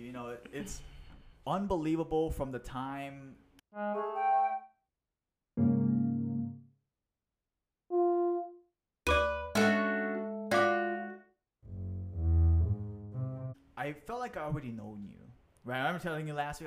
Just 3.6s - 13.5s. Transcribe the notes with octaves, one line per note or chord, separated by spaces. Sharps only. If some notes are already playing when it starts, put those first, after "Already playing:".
G#3
A3 G#4
G5
G#2 C#3 A#3
F4
D2 B4 D5 D6 D#7
G#3 C#4 D4 F#4 A4 E5
F4 F#4 D5 F5 D6
F#1
E2
G#2
C3